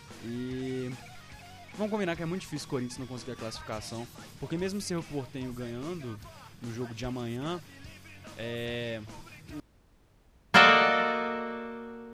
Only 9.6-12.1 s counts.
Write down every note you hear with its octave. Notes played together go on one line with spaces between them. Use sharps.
A#3 F#4 A4 D5 D#5 A5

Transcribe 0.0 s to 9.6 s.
E vamos combinar que é muito difícil o Corinthians não conseguir a classificação. Porque mesmo se o Portenho ganhando no jogo de amanhã, é,